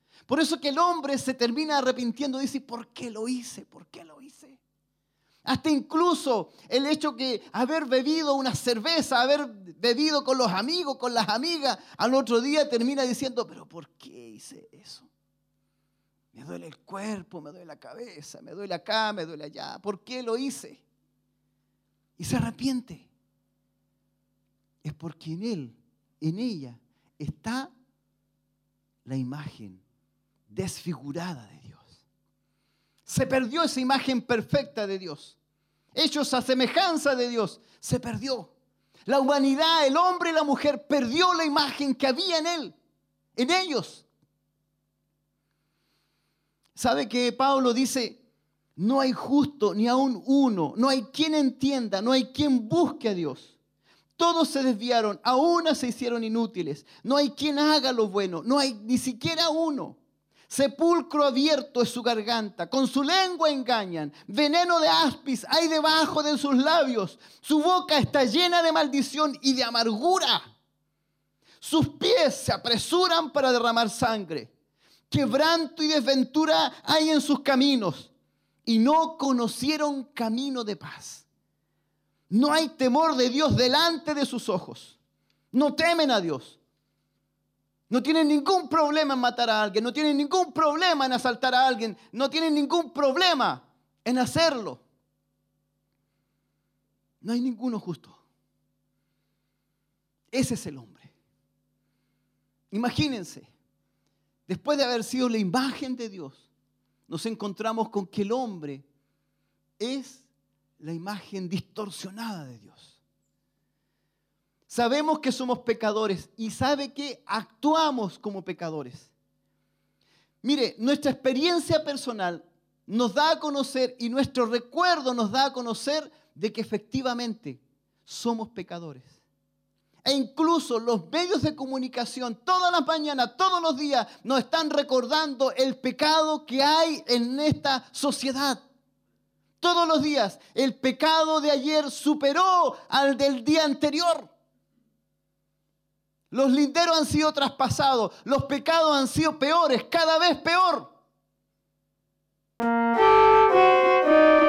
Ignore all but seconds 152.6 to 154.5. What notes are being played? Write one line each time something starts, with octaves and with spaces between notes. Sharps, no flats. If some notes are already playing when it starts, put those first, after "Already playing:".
Already playing: A#3
G4 A4
F#4 C5
D#4 D5